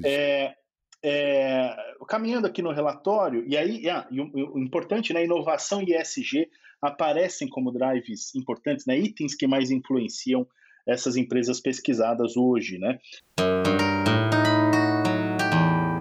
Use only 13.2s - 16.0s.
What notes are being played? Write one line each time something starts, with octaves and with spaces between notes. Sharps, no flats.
F#2
G2
A#4
A2
D#4
B5
F#4
F#3
G4
E2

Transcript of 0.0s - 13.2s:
É, é, caminhando aqui no relatório, e aí, ah, e o, o, importante, né, inovação e ESG aparecem como drives importantes, né, itens que mais influenciam essas empresas pesquisadas hoje, né?